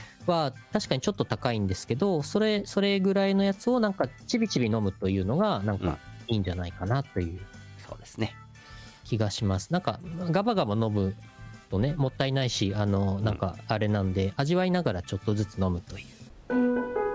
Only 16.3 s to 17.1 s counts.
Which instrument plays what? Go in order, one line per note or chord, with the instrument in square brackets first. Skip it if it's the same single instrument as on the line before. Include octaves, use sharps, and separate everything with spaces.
[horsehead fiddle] B3 [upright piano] B4
[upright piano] B4
G#4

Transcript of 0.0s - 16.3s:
は確かにちょっと高いんですけど、それ、それぐらいのやつをなんかちびちび飲むというのが、なんうんかいいんじゃないかなというそうですね。気がします。なんか、ガバガバ飲むとね、もったいないし、あの、なんかあれなんで、味わいながらちょっとずつ飲むという。